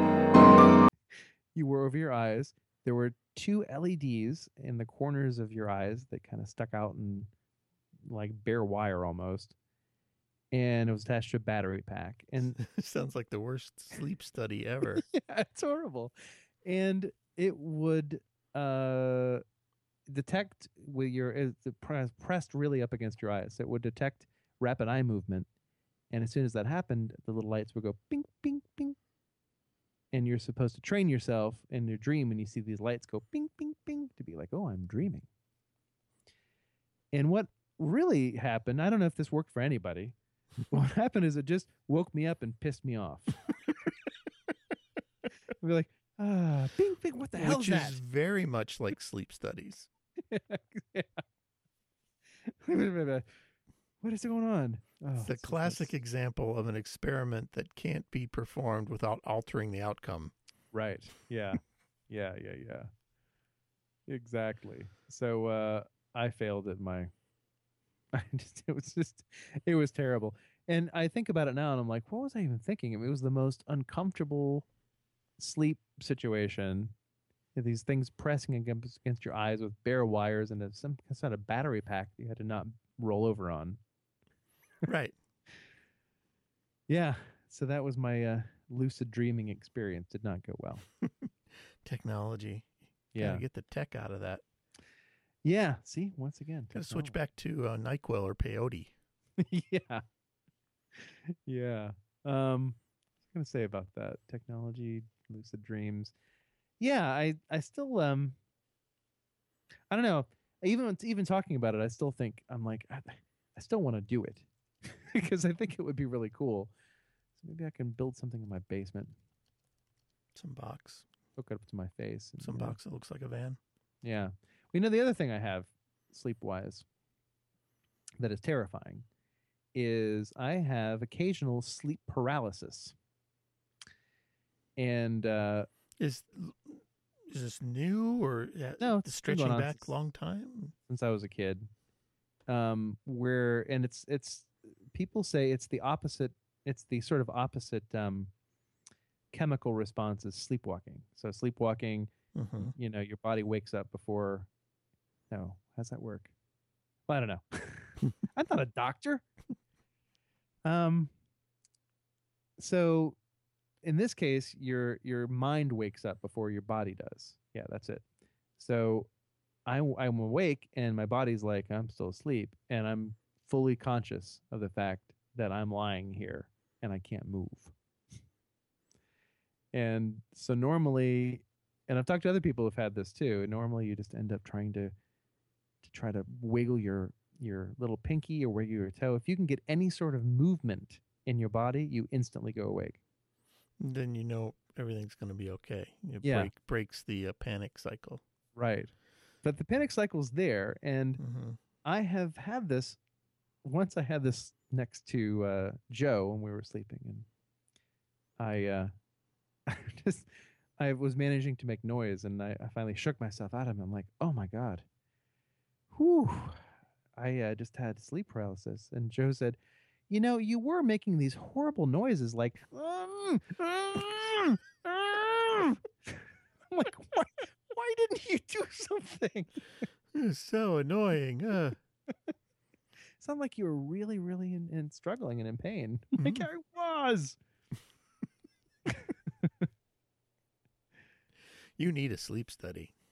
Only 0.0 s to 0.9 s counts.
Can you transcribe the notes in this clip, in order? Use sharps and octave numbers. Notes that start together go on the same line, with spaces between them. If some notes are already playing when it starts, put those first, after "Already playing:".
Already playing: F#2 D#3 G#3 B3
F#2 D#3 G#3 B3 C6
D6